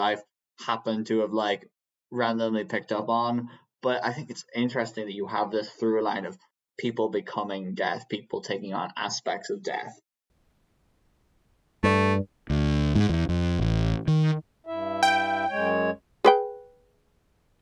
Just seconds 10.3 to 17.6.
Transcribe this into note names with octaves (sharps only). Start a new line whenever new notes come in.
G2 A3
D2
G#2
E2
F2
A1
D#3
G2 E4 E5
G5
F#2 G#3 C#5
G#4 B4 G5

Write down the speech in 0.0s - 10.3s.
I've happened to have like randomly picked up on. But I think it's interesting that you have this through line of people becoming death, people taking on aspects of death.